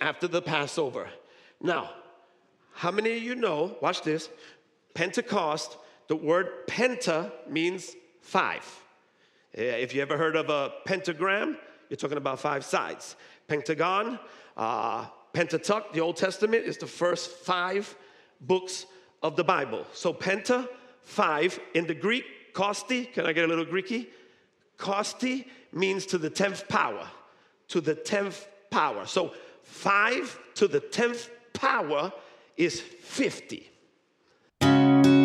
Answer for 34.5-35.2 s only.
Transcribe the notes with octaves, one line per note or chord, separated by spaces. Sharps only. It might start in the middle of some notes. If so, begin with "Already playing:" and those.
C#3 G#3 C#4 F#4
F#4